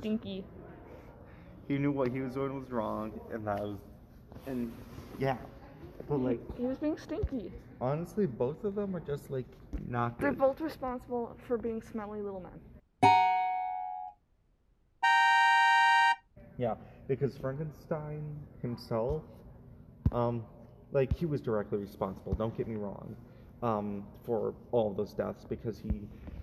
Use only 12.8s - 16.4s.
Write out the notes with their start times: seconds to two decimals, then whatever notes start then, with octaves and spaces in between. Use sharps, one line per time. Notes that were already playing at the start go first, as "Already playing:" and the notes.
13.03 F#5 G#5 A#5
15.03 G5 A#5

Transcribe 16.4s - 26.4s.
Yeah, because Frankenstein himself, um, like he was directly responsible. Don't get me wrong, um, for all of those deaths because he,